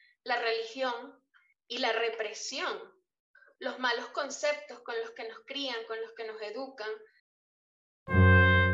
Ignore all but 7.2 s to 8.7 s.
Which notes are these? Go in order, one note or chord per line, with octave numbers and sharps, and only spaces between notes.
F#2 C5